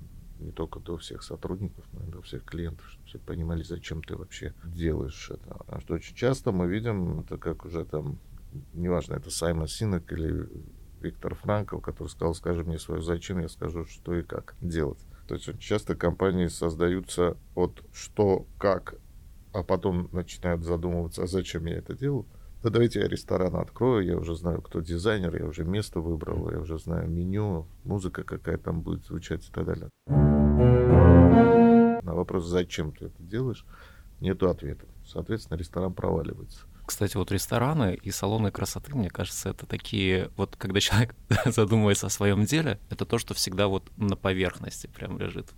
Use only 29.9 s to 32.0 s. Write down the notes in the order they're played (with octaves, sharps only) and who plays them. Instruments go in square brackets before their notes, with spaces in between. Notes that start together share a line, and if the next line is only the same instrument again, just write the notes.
[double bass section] D2
B2
F2
A#3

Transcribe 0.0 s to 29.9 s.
не только до всех сотрудников, но и до всех клиентов, чтобы все понимали, зачем ты вообще делаешь это. А что очень часто мы видим, это как уже там, неважно, это Саймон Синок или Виктор Франкл, который сказал, скажи мне свое зачем, я скажу, что и как делать. То есть очень часто компании создаются от что, как, а потом начинают задумываться, а зачем я это делаю. Да давайте я ресторан открою, я уже знаю, кто дизайнер, я уже место выбрал, я уже знаю меню, музыка какая там будет звучать и так далее.